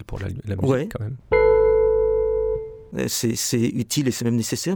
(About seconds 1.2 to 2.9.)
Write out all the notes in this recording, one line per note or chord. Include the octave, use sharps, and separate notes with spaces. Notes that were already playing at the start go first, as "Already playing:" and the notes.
G#1 A4 B4 C7